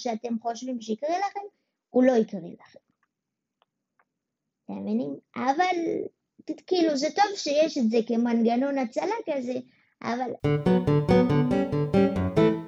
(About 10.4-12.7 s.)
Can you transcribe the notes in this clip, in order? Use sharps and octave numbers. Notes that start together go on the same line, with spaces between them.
D3
F#3 B3
D3
F#3 B3
D3
G3 C#4
D3
G3 C#4
F#2
E3 A3 E4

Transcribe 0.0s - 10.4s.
שאתם חושבים שיקרה לכם, הוא לא יקרה לכם. מבינים? אבל כאילו זה טוב שיש את זה כמנגנון הצלה כזה, אבל